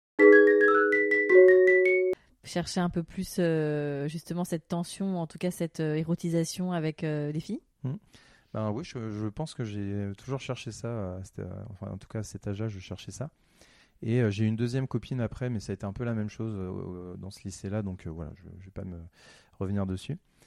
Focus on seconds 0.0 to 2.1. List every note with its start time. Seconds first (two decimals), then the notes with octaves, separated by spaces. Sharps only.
0.19 D#4 G#4 B4 B6
0.33 G#6
0.47 A#6
0.61 G#6
0.68 E6
0.75 F#6
0.92 B6
1.11 B6
1.29 F#4 B6
1.35 C#5
1.48 A#6
1.67 B6
1.85 C#7